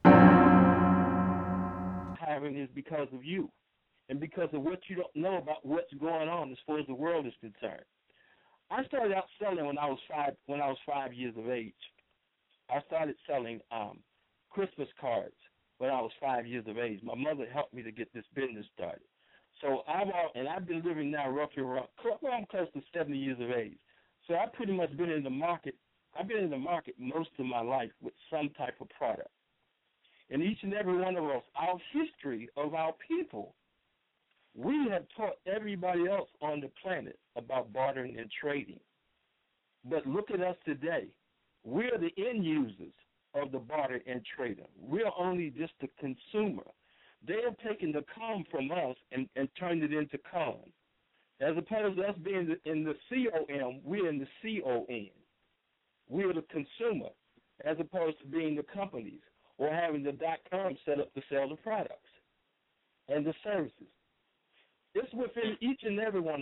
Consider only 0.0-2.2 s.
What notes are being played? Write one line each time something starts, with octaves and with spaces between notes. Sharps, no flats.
A#1 F#2 C4